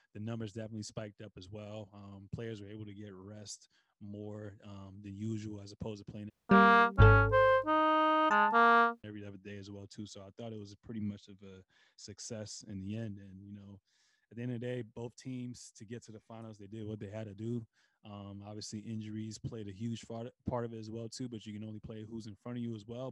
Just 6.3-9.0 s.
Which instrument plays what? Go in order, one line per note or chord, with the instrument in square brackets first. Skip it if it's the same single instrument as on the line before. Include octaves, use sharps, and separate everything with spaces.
[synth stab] G3 [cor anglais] A#3
[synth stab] G#1 G#2 A4 [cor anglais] C#4
[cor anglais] C5
D#4
[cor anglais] G#3 [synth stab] A5
[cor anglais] A#3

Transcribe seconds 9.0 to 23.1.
every other day as well too. So I thought it was pretty much of a success in the end. And you know, at the end of the day, both teams to get to the finals, they did what they had to do. Um, obviously, injuries played a huge part of it as well too. But you can only play who's in front of you as well.